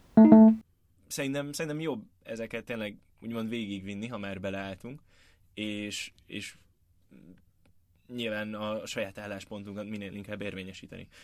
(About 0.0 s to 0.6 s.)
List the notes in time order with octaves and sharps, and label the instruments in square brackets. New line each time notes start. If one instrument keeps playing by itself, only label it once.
[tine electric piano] A3
D#4
A3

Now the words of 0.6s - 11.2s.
szerintem, szerintem jobb ezeket tényleg úgymond végigvinni, ha már beleálltunk, és, és nyilván a saját álláspontunkat minél inkább érvényesíteni.